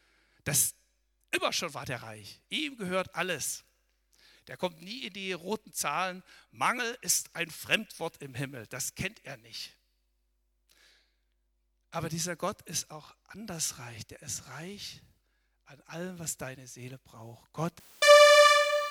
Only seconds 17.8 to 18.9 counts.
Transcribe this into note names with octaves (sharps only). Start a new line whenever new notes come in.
D5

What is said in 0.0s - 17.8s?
Das, immer schon war der reich. Ihm gehört alles. Der kommt nie in die roten Zahlen. Mangel ist ein Fremdwort im Himmel. Das kennt er nicht. Aber dieser Gott ist auch anders reich. Der ist reich an allem, was deine Seele braucht. Gott